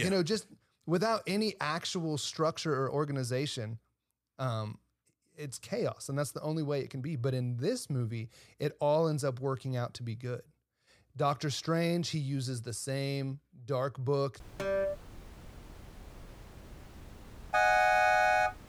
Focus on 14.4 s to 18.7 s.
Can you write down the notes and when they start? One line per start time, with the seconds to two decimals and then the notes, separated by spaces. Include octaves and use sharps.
14.60 G3
17.54 D#5 F#5 G#5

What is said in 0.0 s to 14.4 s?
You know, just without any actual structure or organization, um, it's chaos, and that's the only way it can be. But in this movie, it all ends up working out to be good. Doctor Strange, he uses the same dark book